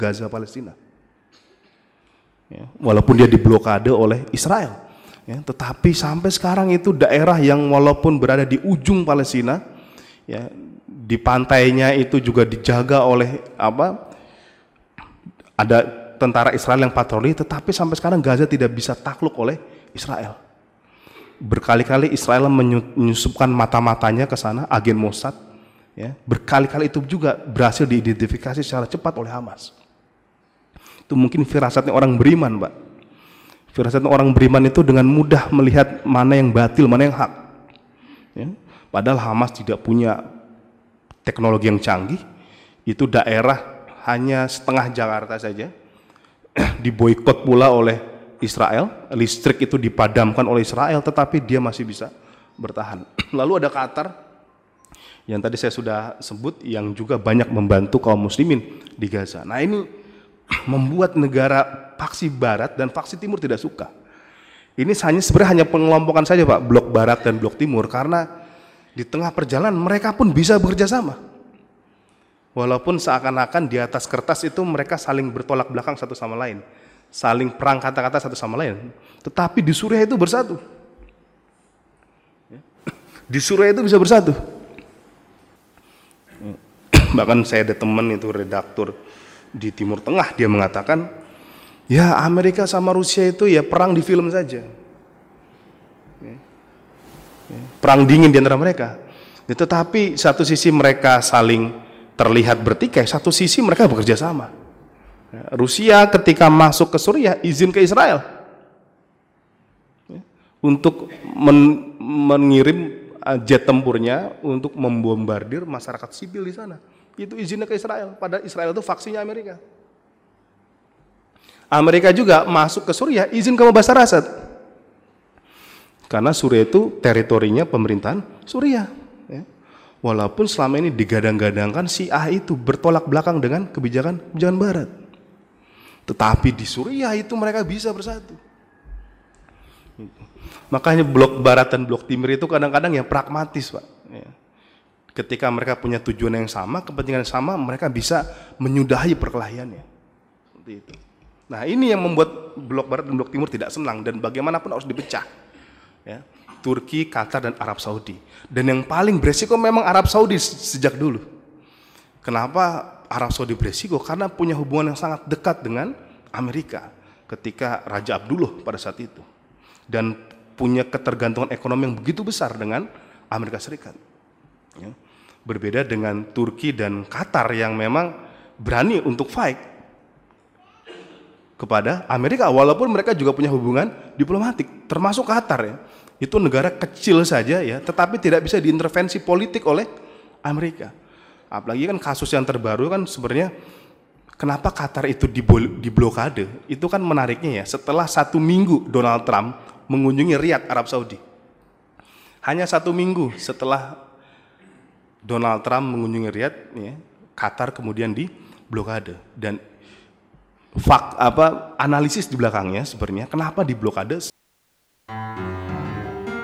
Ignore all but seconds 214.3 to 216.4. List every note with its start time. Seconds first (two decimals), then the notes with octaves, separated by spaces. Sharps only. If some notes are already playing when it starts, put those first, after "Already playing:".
215.08 A2
215.36 F#2
215.69 D2
215.85 G#2
216.03 G3
216.27 A#3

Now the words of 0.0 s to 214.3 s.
Gaza Palestina. Ya, walaupun dia diblokade oleh Israel. Ya, tetapi sampai sekarang itu daerah yang walaupun berada di ujung Palestina, ya, di pantainya itu juga dijaga oleh apa? Ada tentara Israel yang patroli, tetapi sampai sekarang Gaza tidak bisa takluk oleh Israel. Berkali-kali Israel menyusupkan mata-matanya ke sana, agen Mossad, ya, berkali-kali itu juga berhasil diidentifikasi secara cepat oleh Hamas. Itu mungkin firasatnya orang beriman, Pak. Firasatnya orang beriman itu dengan mudah melihat mana yang batil, mana yang hak. Ya. Padahal Hamas tidak punya teknologi yang canggih, itu daerah hanya setengah Jakarta saja, diboykot pula oleh Israel, listrik itu dipadamkan oleh Israel, tetapi dia masih bisa bertahan. Lalu ada Qatar, yang tadi saya sudah sebut, yang juga banyak membantu kaum muslimin di Gaza. Nah ini membuat negara faksi barat dan faksi timur tidak suka. Ini hanya sebenarnya hanya pengelompokan saja Pak, blok barat dan blok timur karena di tengah perjalanan mereka pun bisa bekerja sama. Walaupun seakan-akan di atas kertas itu mereka saling bertolak belakang satu sama lain, saling perang kata-kata satu sama lain. Tetapi di Suriah itu bersatu. Di Suriah itu bisa bersatu. Bahkan saya ada teman itu redaktur di Timur Tengah dia mengatakan ya Amerika sama Rusia itu ya perang di film saja perang dingin di antara mereka tetapi satu sisi mereka saling terlihat bertikai satu sisi mereka bekerja sama Rusia ketika masuk ke Suriah izin ke Israel untuk men mengirim uh, jet tempurnya untuk membombardir masyarakat sipil di sana itu izinnya ke Israel. Pada Israel itu faksinya Amerika. Amerika juga masuk ke Suriah izin ke Bashar Assad. Karena Suriah itu teritorinya pemerintahan Suriah. Ya. Walaupun selama ini digadang-gadangkan si A itu bertolak belakang dengan kebijakan kebijakan Barat. Tetapi di Suriah itu mereka bisa bersatu. Makanya blok Barat dan blok Timur itu kadang-kadang yang pragmatis, Pak. Ya ketika mereka punya tujuan yang sama, kepentingan yang sama, mereka bisa menyudahi perkelahiannya. Seperti itu. Nah, ini yang membuat blok barat dan blok timur tidak senang dan bagaimanapun harus dipecah. Ya. Turki, Qatar dan Arab Saudi. Dan yang paling beresiko memang Arab Saudi sejak dulu. Kenapa Arab Saudi beresiko? Karena punya hubungan yang sangat dekat dengan Amerika ketika Raja Abdullah pada saat itu. Dan punya ketergantungan ekonomi yang begitu besar dengan Amerika Serikat. Ya. Berbeda dengan Turki dan Qatar yang memang berani untuk fight kepada Amerika walaupun mereka juga punya hubungan diplomatik termasuk Qatar ya. Itu negara kecil saja ya, tetapi tidak bisa diintervensi politik oleh Amerika. Apalagi kan kasus yang terbaru kan sebenarnya kenapa Qatar itu diblokade? Itu kan menariknya ya, setelah satu minggu Donald Trump mengunjungi Riyadh, Arab Saudi. Hanya satu minggu setelah Donald Trump mengunjungi Riyadh, ya, Qatar kemudian di blokade dan fak apa analisis di belakangnya sebenarnya kenapa di blokade